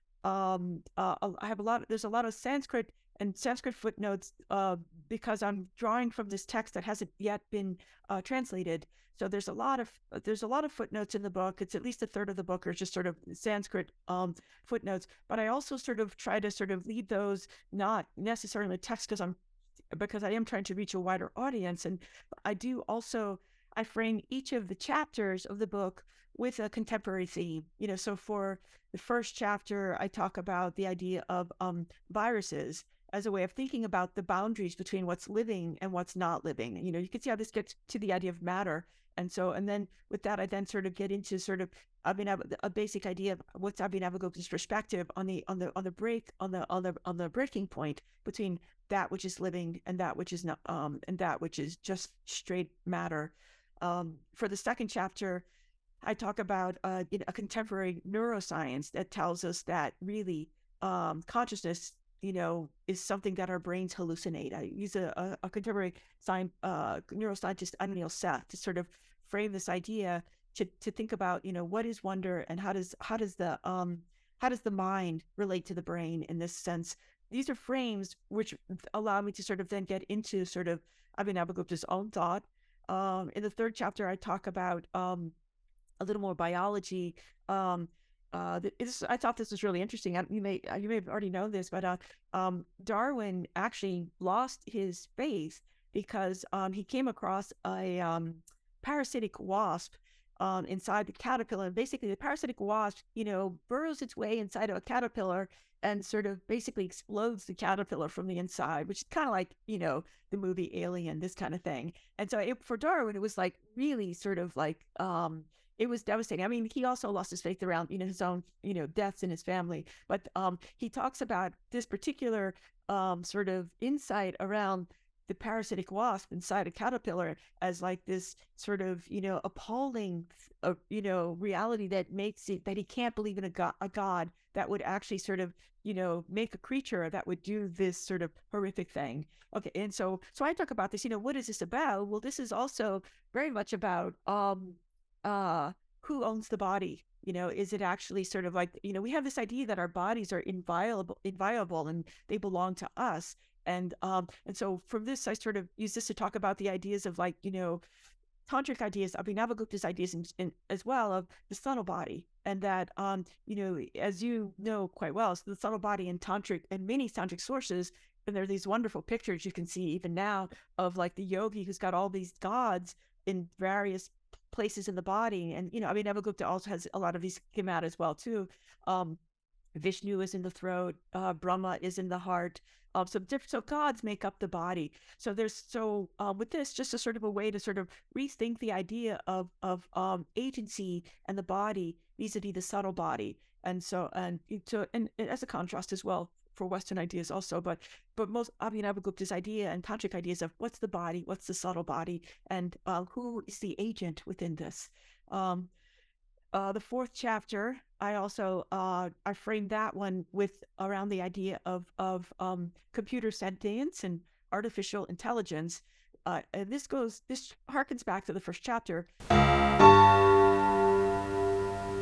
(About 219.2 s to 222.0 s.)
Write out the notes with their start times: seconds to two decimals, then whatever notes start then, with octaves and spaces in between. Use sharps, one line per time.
219.30 C#2
219.79 G2 A5 C#6